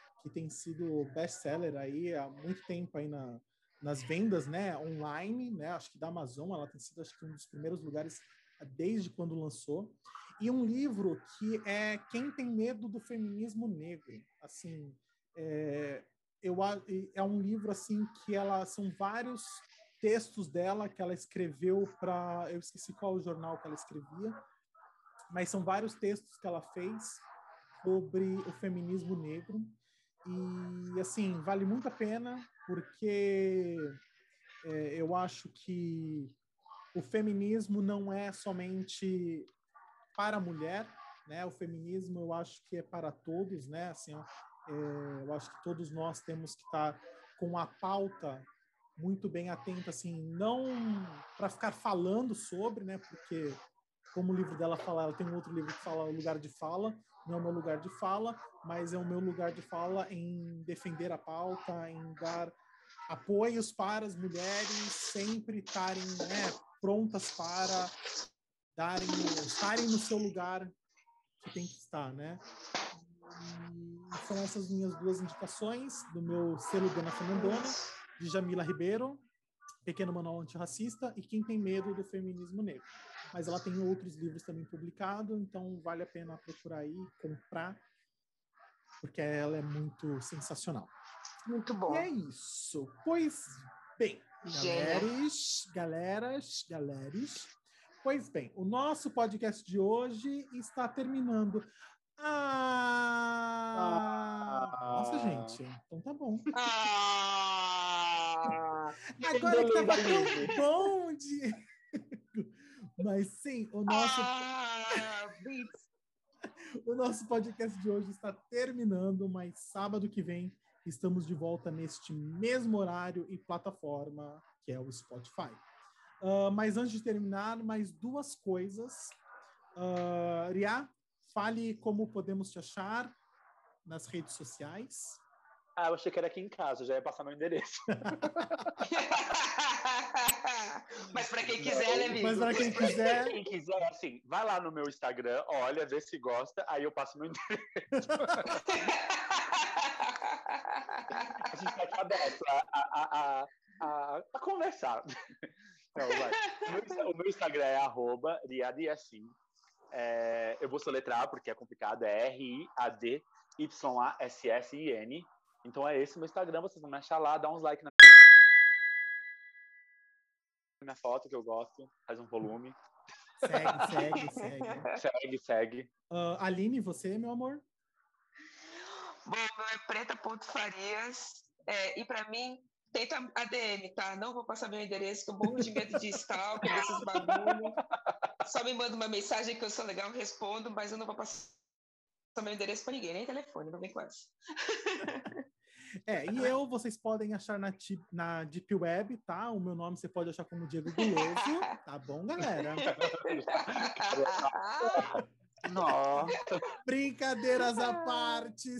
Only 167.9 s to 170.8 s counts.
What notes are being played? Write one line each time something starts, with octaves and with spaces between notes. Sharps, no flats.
G#6 B6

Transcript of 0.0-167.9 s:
que tem sido best-seller aí há muito tempo aí na, nas vendas né, online, né, acho que da Amazon, ela tem sido acho que um dos primeiros lugares desde quando lançou. E um livro que é Quem Tem Medo do Feminismo Negro. Assim, é, eu, é um livro assim que ela são vários textos dela que ela escreveu para. Eu esqueci qual o jornal que ela escrevia, mas são vários textos que ela fez sobre o feminismo negro. E, assim, vale muito a pena, porque é, eu acho que o feminismo não é somente para a mulher, né? O feminismo eu acho que é para todos, né? Assim, é, eu acho que todos nós temos que estar com a pauta muito bem atenta, assim, não para ficar falando sobre, né? Porque como o livro dela fala, ela tem um outro livro que fala o lugar de fala, não é o meu lugar de fala, mas é o meu lugar de fala em defender a pauta, em dar apoios para as mulheres sempre estarem né, prontas para darem, estarem no seu lugar que tem que estar, né? São essas minhas duas indicações do meu selo Dona Fernandona, de Jamila Ribeiro, Pequeno Manual Antirracista e Quem Tem Medo do Feminismo Negro. Mas ela tem outros livros também publicados, então vale a pena procurar aí, comprar, porque ela é muito sensacional. Muito bom. E é isso. Pois bem, galeras, galeras, galeres. Pois bem, o nosso podcast de hoje está terminando. Ah, ah, nossa, gente. Então tá bom. Ah, Agora que tava tão bom de. Mas sim, o nosso. Ah, o nosso podcast de hoje está terminando, mas sábado que vem estamos de volta neste mesmo horário e plataforma, que é o Spotify. Uh, mas antes de terminar, mais duas coisas. Uh, Ria, fale como podemos te achar nas redes sociais. Ah, eu achei que era aqui em casa, já ia passar meu endereço. Mas para quem quiser, né, amigo? Mas para quem quiser. Quem quiser, assim, vai lá no meu Instagram, olha, vê se gosta, aí eu passo meu endereço. a gente está aberto a, a, a, a, a conversar. Não, o meu Instagram é arroba riadiassim. É, eu vou soletrar porque é complicado, é R-I-A-D-Y-A-S-S-I-N. Então é esse o meu Instagram, vocês vão me achar lá, dá uns like na